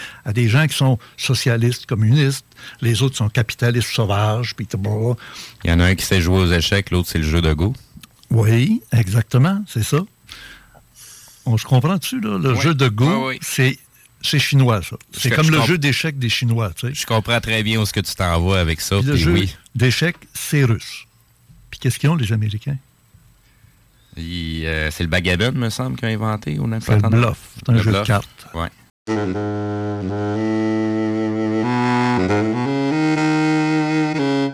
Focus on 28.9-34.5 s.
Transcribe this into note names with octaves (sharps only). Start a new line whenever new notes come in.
A2
G#2
F#2
G#2
F#2
G#2
A2
B2
F#2
G#2
A2
B2
C#3
D#3
D#3
D#3
C#3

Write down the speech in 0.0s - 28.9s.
à des gens qui sont socialistes, communistes, les autres sont capitalistes sauvages, puis. Il y en a un qui sait jouer aux échecs, l'autre, c'est le jeu de go. Oui, exactement, c'est ça. On se comprend dessus, là? Le Oui. jeu de Go, Oui, oui. c'est c'est chinois, ça. C'est comme je le comp- jeu d'échecs des Chinois, tu sais. Je comprends très bien où ce que tu t'en vas avec ça. Puis le jeu oui. d'échecs, c'est russe. Puis qu'est-ce qu'ils ont, les Américains? Euh, c'est le backgammon, me semble, qu'ils ont inventé. Ou C'est le bluff. C'est un Le jeu de cartes. Ouais.